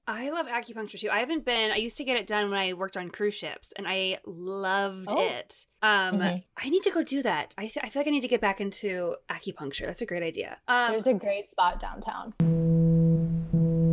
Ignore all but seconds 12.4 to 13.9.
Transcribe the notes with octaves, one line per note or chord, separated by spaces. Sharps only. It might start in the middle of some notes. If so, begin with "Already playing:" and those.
Already playing: E3
E3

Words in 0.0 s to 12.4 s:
I love acupuncture too. I haven't been, I used to get it done when I worked on cruise ships and I loved Oh. it. Um, Mhm. I need to go do that. I, th- I feel like I need to get back into acupuncture. That's a great idea. Um, There's a great spot downtown.